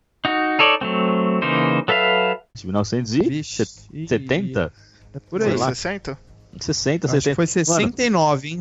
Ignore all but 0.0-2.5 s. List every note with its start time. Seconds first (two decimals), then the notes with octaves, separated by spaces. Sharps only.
0.25 D#4 F#4
0.59 D#4 A4 C#5 D5
0.81 F#3 A3 C4
1.42 C#3 E3 A#3 D#4 C5
1.88 F#3 A4 B4 E5 F5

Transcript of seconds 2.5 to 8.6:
Tipo, Vixe, 1970? É por aí. lá. 60? 60, Acho que 70. foi Mano, 69, hein?